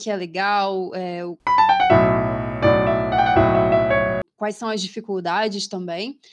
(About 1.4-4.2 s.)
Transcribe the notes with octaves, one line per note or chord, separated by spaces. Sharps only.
B5
A5
G5
F#5
B1 A2 F#3 E5
B1 A2 F#3 D5
E5
F#5
G5
F#5
B1 A2 F#3 E5
E5
E5
C#5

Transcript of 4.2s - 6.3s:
quais são as dificuldades também.